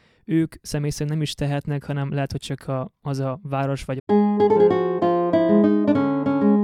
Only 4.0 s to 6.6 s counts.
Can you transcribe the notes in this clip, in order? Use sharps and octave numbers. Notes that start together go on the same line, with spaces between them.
G#3 G#4
G#4
A4
F3 G#4
F#4
F3 F4
E4
G#3
D#4
D4
D3 C#4
C#4
G#3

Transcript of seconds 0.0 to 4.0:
ők személy szerint nem is tehetnek, hanem lehet, hogy csak a, az a város vagy